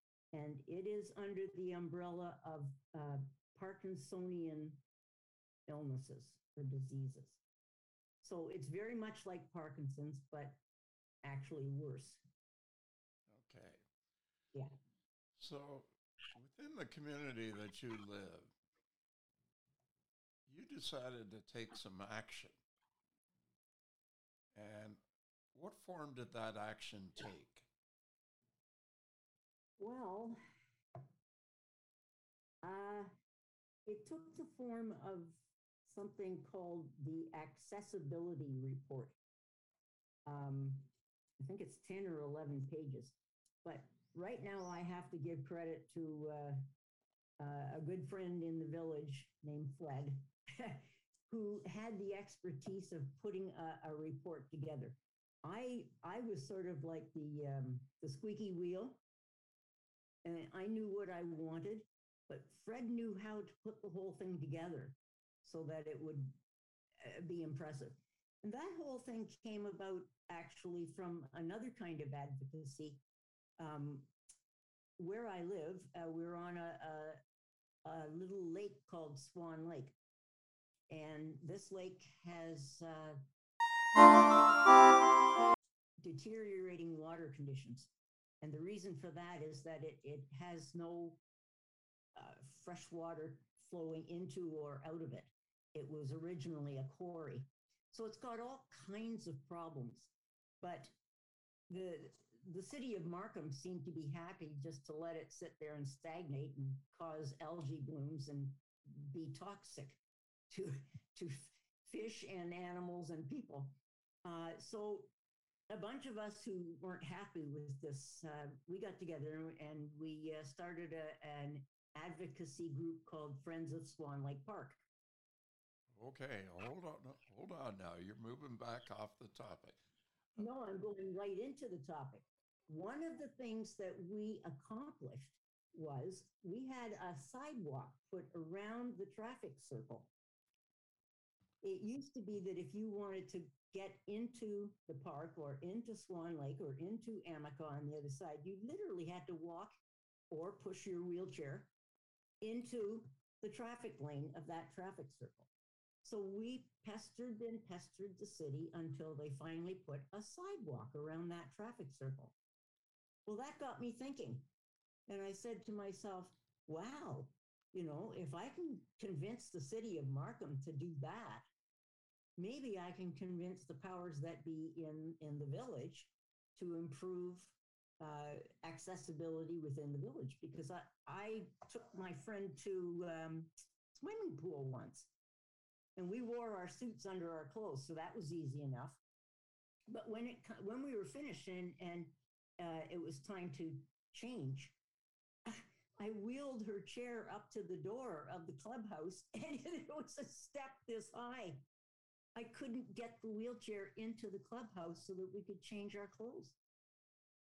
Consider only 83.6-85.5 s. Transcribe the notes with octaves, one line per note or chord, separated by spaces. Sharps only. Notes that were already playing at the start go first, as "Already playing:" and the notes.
Already playing: A#5
A3 D4 F4 C6
D6
E6
F6
C4 E4 G4 D6
C6
A#3 F4